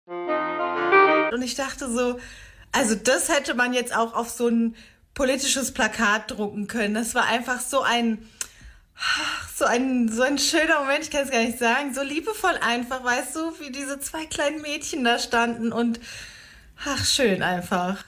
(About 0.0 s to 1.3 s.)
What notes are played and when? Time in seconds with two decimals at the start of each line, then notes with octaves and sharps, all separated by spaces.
0.09 F3
0.26 F2 D#4
0.43 F3
0.58 F2 F4
0.75 D3
0.91 D#3 G4
1.07 D#3 D#4